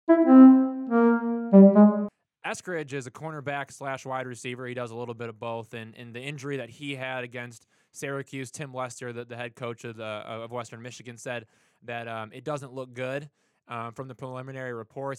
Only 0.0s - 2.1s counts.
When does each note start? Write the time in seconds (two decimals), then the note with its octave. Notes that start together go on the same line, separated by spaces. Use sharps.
0.09 E4
0.25 C4
0.90 A#3
1.53 G3
1.75 G#3